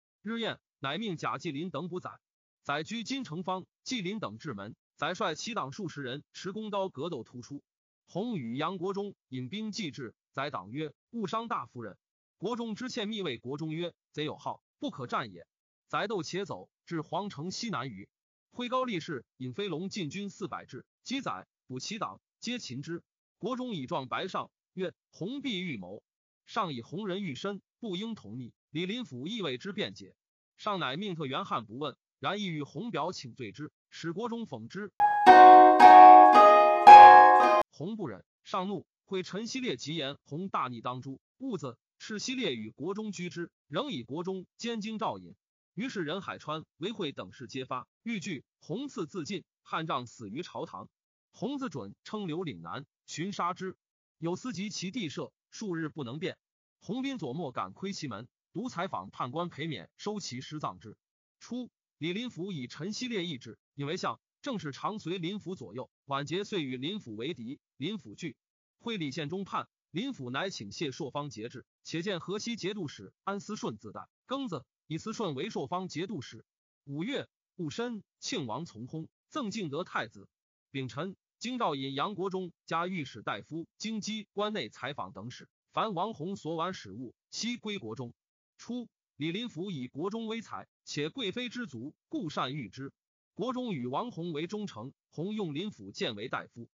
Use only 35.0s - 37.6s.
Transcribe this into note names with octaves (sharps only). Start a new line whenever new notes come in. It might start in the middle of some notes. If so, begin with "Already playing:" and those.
Already playing: G#5
D#4 F#4 C5
D#4 F#4 C#5 G#5
F4 G#4 D#5
D#4 F#4 C5 G#5
F4 C5 D#5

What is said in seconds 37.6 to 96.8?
洪不忍，上怒。会陈希烈吉言，洪大逆当诛。兀子赤希烈与国中居之，仍以国中监京赵引。于是任海川、韦惠等事揭发，欲拒洪赐自尽。汉丈死于朝堂。洪自准称刘岭南，寻杀之。有司及其地设，数日不能辩。洪斌左莫敢窥其门，独采访判官裴勉收其尸葬之。初，李林甫以陈希烈意志，以为相，正是常随林甫左右。晚节遂与林甫为敌，林甫惧。会理县中判，林甫乃请谢朔方节制，且见河西节度使安思顺自代庚子，以思顺为朔方节度使。五月戊申，庆王从薨，赠敬德太子。丙辰，京兆尹杨国忠加御史大夫、京畿关内采访等使，凡王弘所挽使物，悉归国中。初，李林甫以国中威才，且贵妃之族，故善遇之。国中与王弘为忠诚，弘用林甫荐为大夫。